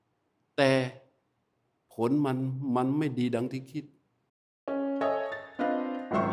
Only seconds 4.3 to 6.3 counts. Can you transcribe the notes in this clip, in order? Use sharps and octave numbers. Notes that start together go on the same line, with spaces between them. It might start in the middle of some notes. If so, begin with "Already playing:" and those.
C#4
A4 C#5 D#5 E5 G#5 D#6
A6
C4 D4 F4 B4 D#5 F5
G#1 C#2 F#3 C5 E5 C#6